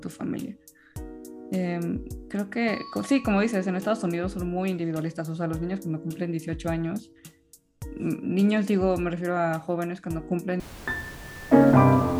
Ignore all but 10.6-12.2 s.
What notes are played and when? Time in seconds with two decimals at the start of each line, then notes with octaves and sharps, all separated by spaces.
10.88 A6
11.51 C#3 A#3 C#4 D#4
11.73 G2 C3 D#5 G5 B5 D6
12.01 F2